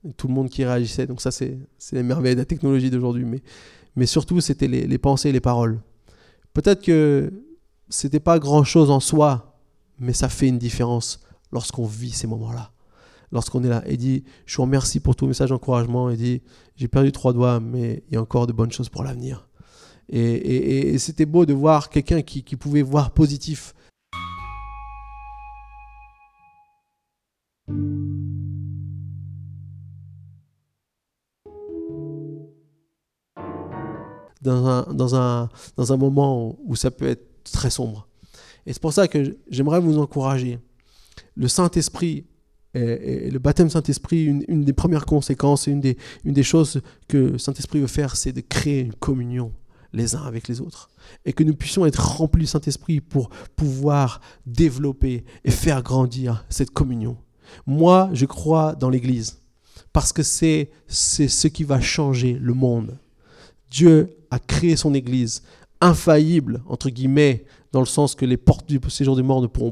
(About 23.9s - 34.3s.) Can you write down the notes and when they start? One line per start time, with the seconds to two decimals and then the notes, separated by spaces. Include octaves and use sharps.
24.13 F2 C#6 D#6
24.37 G#1 G#5
27.68 G2 D3 A#3 D4
31.46 G#4
31.69 E4
31.89 D3
33.37 F#2 D#3 E3 A3 D4 F4
33.71 C#2 A2 D#3 F#4 A#5
33.95 B4 D5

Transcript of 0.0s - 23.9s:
Tout le monde qui réagissait. Donc ça, c'est les merveilles de la technologie d'aujourd'hui. Mais, mais surtout, c'était les, les, pensées les paroles. Peut-être que c'était pas grand-chose en soi, mais ça fait une différence lorsqu'on vit ces moments-là. Lorsqu'on est là et dit, je vous remercie pour tout message d'encouragement, et dit, j'ai perdu trois doigts, mais il y a encore de bonnes choses pour l'avenir. Et, et, c'était beau de voir quelqu'un qui pouvait voir positif